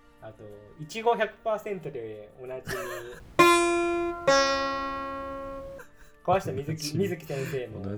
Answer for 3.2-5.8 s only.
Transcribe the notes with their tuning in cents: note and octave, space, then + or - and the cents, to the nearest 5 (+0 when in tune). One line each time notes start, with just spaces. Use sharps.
F4 -25
C#4 -25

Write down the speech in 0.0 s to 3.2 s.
あと いちご100%でおなじみ